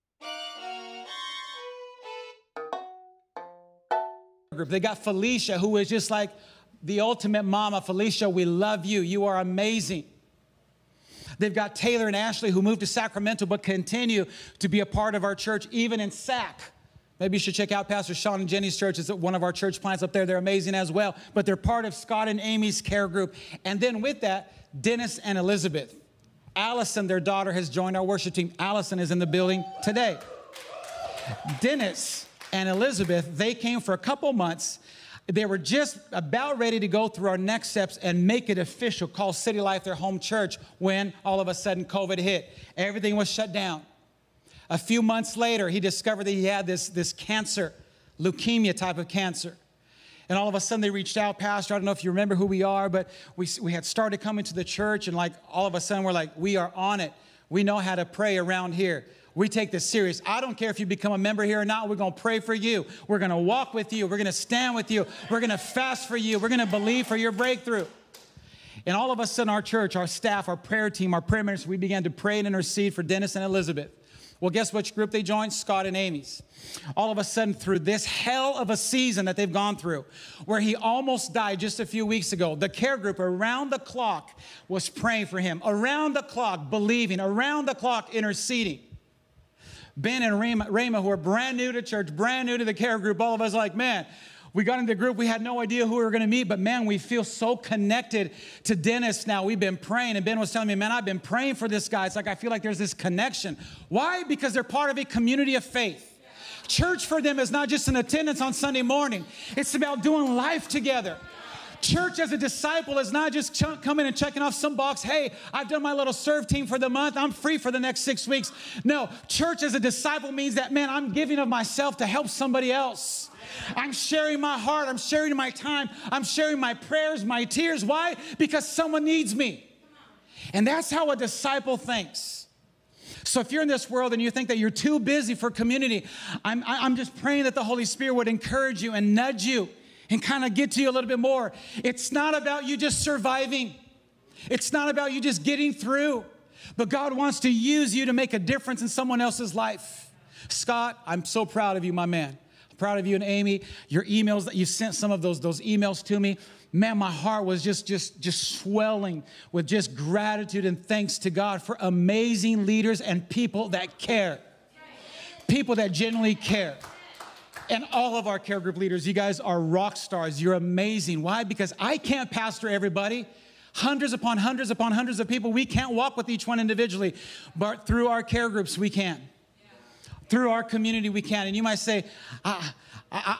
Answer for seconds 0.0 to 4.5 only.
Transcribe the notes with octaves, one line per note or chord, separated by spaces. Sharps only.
D#4 F5 D6 F#6
A#3 F#4 F#5 F6
C6 C#6 G6 A6 A#6
B4
A4 B4
D#3
F#4
F3
F#4 E5 A5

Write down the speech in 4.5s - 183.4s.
group. They got Felicia, who is just like the ultimate mama. Felicia, we love you. You are amazing. They've got Taylor and Ashley who moved to Sacramento but continue to be a part of our church, even in SAC. Maybe you should check out Pastor Sean and Jenny's church. It's one of our church plants up there. They're amazing as well. But they're part of Scott and Amy's care group. And then with that, Dennis and Elizabeth. Allison, their daughter, has joined our worship team. Allison is in the building today. Dennis and Elizabeth, they came for a couple months they were just about ready to go through our next steps and make it official, call City Life their home church, when all of a sudden COVID hit. Everything was shut down. A few months later, he discovered that he had this, this cancer, leukemia type of cancer. And all of a sudden they reached out, Pastor. I don't know if you remember who we are, but we, we had started coming to the church, and like all of a sudden we're like, we are on it. We know how to pray around here. We take this serious. I don't care if you become a member here or not. We're going to pray for you. We're going to walk with you. We're going to stand with you. We're going to fast for you. We're going to believe for your breakthrough. And all of us in our church, our staff, our prayer team, our prayer ministers, we began to pray and intercede for Dennis and Elizabeth. Well, guess which group they joined? Scott and Amy's. All of a sudden, through this hell of a season that they've gone through, where he almost died just a few weeks ago, the care group around the clock was praying for him, around the clock believing, around the clock interceding. Ben and Rama, who are brand new to church, brand new to the care group, all of us like, man, we got into the group. We had no idea who we were going to meet, but man, we feel so connected to Dennis now. We've been praying, and Ben was telling me, man, I've been praying for this guy. It's like I feel like there's this connection. Why? Because they're part of a community of faith. Church for them is not just an attendance on Sunday morning, it's about doing life together. Church as a disciple is not just ch- coming and checking off some box. Hey, I've done my little serve team for the month. I'm free for the next six weeks. No, church as a disciple means that, man, I'm giving of myself to help somebody else. I'm sharing my heart. I'm sharing my time. I'm sharing my prayers, my tears. Why? Because someone needs me. And that's how a disciple thinks. So if you're in this world and you think that you're too busy for community, I'm, I'm just praying that the Holy Spirit would encourage you and nudge you and kind of get to you a little bit more. It's not about you just surviving, it's not about you just getting through, but God wants to use you to make a difference in someone else's life. Scott, I'm so proud of you, my man. I'm proud of you and Amy. Your emails that you sent some of those, those emails to me. Man, my heart was just, just, just swelling with just gratitude and thanks to God for amazing leaders and people that care. People that genuinely care and all of our care group leaders. You guys are rock stars. You're amazing. Why? Because I can't pastor everybody. Hundreds upon hundreds upon hundreds of people. We can't walk with each one individually, but through our care groups, we can. Through our community, we can. And you might say, I, I,